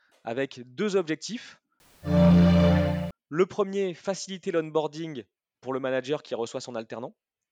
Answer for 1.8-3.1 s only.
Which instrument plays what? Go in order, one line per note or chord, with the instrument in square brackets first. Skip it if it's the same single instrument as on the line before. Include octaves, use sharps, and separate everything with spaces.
[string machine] F2 D3 F3 D5